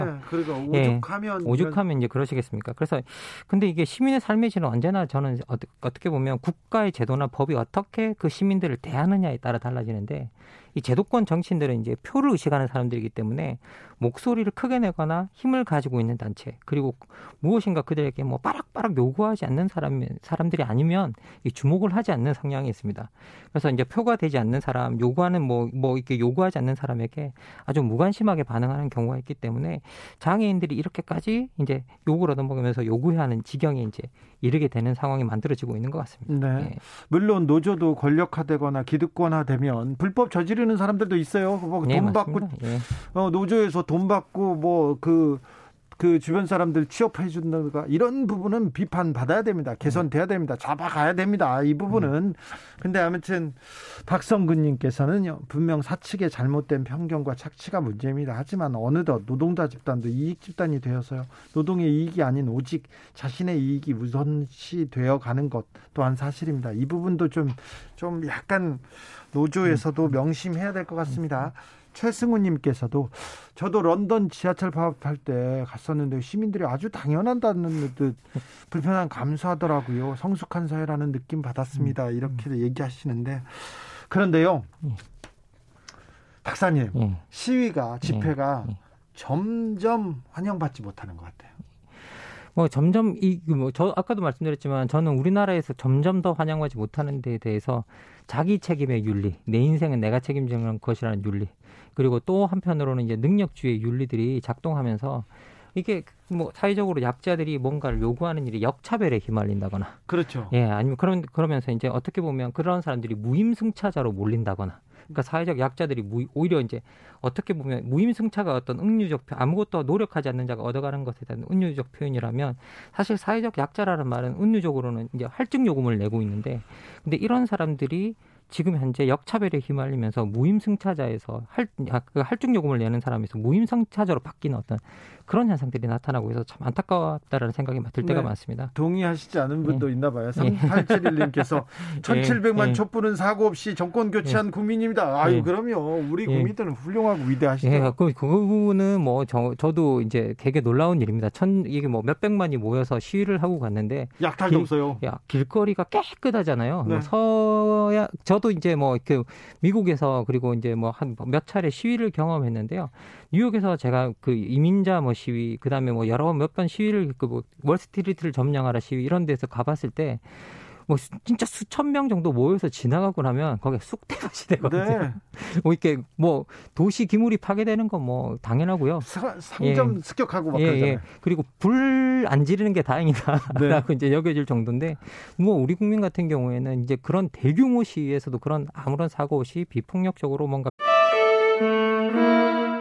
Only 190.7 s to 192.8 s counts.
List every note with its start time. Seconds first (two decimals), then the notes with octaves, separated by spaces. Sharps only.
190.81 D5 E5
191.15 A4
191.58 A3
192.12 A#3 E4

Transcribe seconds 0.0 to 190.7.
네, 그러니까 오죽하면 예, 오죽하면 이제 그러시겠습니까? 그래서 근데 이게 시민의 삶의 질은 언제나 저는 어떻게 보면 국가의 제도나 법이 어떻게 그 시민들을 대하느냐에 따라 달라지는데 이 제도권 정치인들은 이제 표를 의식하는 사람들이기 때문에 목소리를 크게 내거나 힘을 가지고 있는 단체 그리고 무엇 무엇인가 그들에게 뭐 빠락빠락 요구하지 않는 사람 사람들이 아니면 주목을 하지 않는 성향이 있습니다. 그래서 이제 표가 되지 않는 사람, 요구하는 뭐뭐 뭐 이렇게 요구하지 않는 사람에게 아주 무관심하게 반응하는 경우가 있기 때문에 장애인들이 이렇게까지 이제 욕을 얻어먹으면서 요구해야 하는 지경에 이제 이르게 되는 상황이 만들어지고 있는 것 같습니다. 네. 네. 물론 노조도 권력화되거나 기득권화되면 불법 저지르는 사람들도 있어요. 뭐돈 네, 받고 예. 어, 노조에서 돈 받고 뭐그 그 주변 사람들 취업해 준다든가 이런 부분은 비판 받아야 됩니다. 개선돼야 됩니다. 잡아가야 됩니다. 이 부분은. 근데 아무튼 박성근 님께서는 분명 사측의 잘못된 편견과 착취가 문제입니다. 하지만 어느덧 노동자 집단도 이익 집단이 되어서요. 노동의 이익이 아닌 오직 자신의 이익이 우선시 되어 가는 것 또한 사실입니다. 이 부분도 좀좀 약간 노조에서도 명심해야 될 것 같습니다. 최승우님께서도 저도 런던 지하철 파업할 때 갔었는데 시민들이 아주 당연한다는 듯 불편함 감수하더라고요. 성숙한 사회라는 느낌 받았습니다. 음. 이렇게 얘기하시는데 그런데요, 박사님 예. 시위가 집회가 예. 예. 점점 환영받지 못하는 것 같아요. 뭐 점점 이 뭐 저 아까도 말씀드렸지만 저는 우리나라에서 점점 더 환영하지 못하는 데에 대해서 자기 책임의 윤리, 내 인생은 내가 책임지는 것이라는 윤리, 그리고 또 한편으로는 이제 능력주의 윤리들이 작동하면서 이게 뭐 사회적으로 약자들이 뭔가를 요구하는 일이 역차별에 휘말린다거나 그렇죠. 예, 아니면 그런 그러면서 이제 어떻게 보면 그런 사람들이 무임승차자로 몰린다거나 그러니까 사회적 약자들이 무, 오히려 이제 어떻게 보면 무임승차가 어떤 은유적 아무것도 노력하지 않는 자가 얻어가는 것에 대한 은유적 표현이라면 사실 사회적 약자라는 말은 은유적으로는 이제 할증 요금을 내고 있는데 근데 이런 사람들이 지금 현재 역차별에 휘말리면서 무임승차자에서 할, 그 할증 요금을 내는 사람에서 무임승차자로 바뀌는 어떤 그런 현상들이 나타나고 있어서 참 안타깝다라는 생각이 들 때가 네. 많습니다. 동의하시지 않은 분도 예. 있나 봐요. 3871님께서 예. 1700만 예. 촛불은 사고 없이 정권 교체한 예. 국민입니다. 아유, 예. 그럼요. 우리 예. 국민들은 훌륭하고 위대하시죠. 예, 그, 그 부분은 뭐 저, 저도 이제 되게 놀라운 일입니다. 천, 이게 뭐 몇백만이 모여서 시위를 하고 갔는데. 약탈도 길, 없어요. 야, 길거리가 깨끗하잖아요. 네. 뭐 서야, 저도 이제 뭐, 그, 미국에서 그리고 이제 뭐 한 몇 차례 시위를 경험했는데요. 뉴욕에서 제가 그 이민자 뭐 시위, 그 다음에 뭐 여러 번몇번 시위를 그 뭐 월스트리트를 점령하라 시위 이런 데서 가봤을 때 뭐 진짜 수천 명 정도 모여서 지나가고 나면 거기에 쑥대밭이 되거든요. 네. 뭐 이렇게 뭐 도시 기물이 파괴되는 건 뭐 당연하고요. 사, 상점 예. 습격하고 막 예, 그러잖아요. 예. 그리고 불 안 지르는 게 다행이다라고 네. 이제 여겨질 정도인데 뭐 우리 국민 같은 경우에는 이제 그런 대규모 시위에서도 그런 아무런 사고 없이 비폭력적으로 뭔가